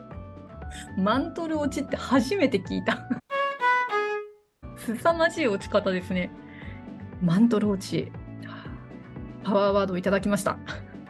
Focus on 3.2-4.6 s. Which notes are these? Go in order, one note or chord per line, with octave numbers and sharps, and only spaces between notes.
C#5
B4
G#4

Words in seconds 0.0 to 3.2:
マントル落ちって初めて聞いた。